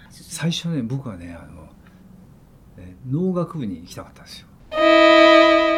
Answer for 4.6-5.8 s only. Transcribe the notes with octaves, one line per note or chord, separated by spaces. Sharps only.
E4 D#5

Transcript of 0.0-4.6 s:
最初ね僕はねあのえ農学部に行きたかったんですよ。